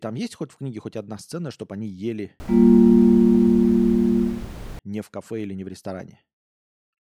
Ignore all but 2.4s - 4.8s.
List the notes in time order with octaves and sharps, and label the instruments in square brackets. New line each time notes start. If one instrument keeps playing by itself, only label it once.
[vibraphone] G3 A#3 F4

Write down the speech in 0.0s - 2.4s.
там есть хоть в книге хоть одна сцена, чтобы они ели